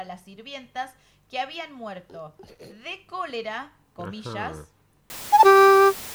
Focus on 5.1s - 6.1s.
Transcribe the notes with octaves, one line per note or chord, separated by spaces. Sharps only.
G#5
A5
G4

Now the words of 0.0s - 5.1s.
las sirvientas que habían muerto de cólera, comillas, Ajá.